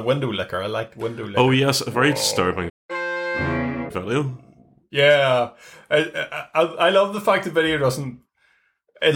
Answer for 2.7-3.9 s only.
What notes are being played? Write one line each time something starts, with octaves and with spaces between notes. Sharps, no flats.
F3 C5
E2 C#3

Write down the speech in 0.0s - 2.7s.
of Window Licker. I liked Window Licker. oh yes, a very disturbing